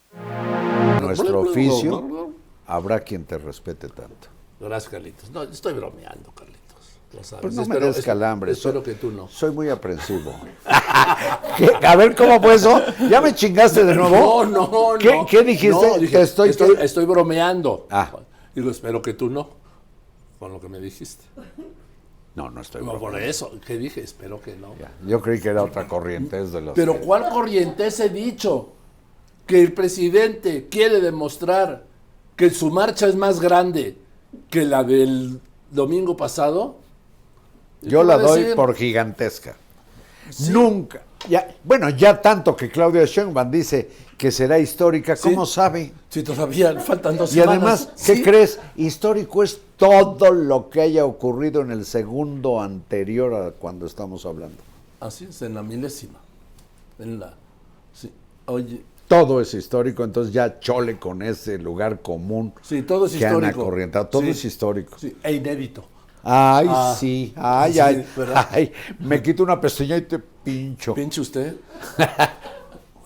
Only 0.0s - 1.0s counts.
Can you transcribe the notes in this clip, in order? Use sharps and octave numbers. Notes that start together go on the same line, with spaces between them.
A#2 F3 G#3